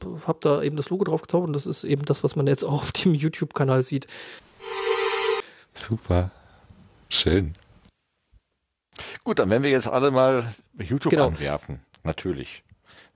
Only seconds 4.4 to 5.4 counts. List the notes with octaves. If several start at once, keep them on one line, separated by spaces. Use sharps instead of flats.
G4 A4 A#4 B5 C6 D#6